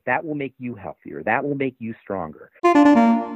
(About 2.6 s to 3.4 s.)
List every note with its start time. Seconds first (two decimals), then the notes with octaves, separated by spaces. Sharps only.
2.64 F4
2.75 D4
2.85 D4
2.95 A#3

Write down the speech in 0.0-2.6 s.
That will make you healthier. That will make you stronger.